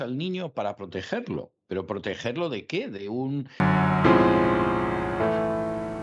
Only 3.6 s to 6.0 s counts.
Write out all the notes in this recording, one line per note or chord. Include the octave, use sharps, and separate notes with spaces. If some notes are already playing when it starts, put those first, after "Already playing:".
Already playing: G1 F#2 D3 F#3
B1 A2 F3 G#3 C4
A2 E3 A3